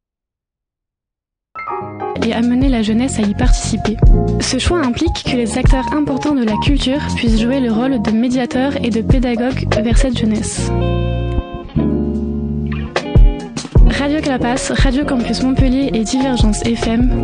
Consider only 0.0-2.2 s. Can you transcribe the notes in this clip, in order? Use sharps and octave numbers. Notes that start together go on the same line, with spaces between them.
E6 C7
F#4 G4 G#5 A#5 D6 D#6
G#2
F#4 G#4 G5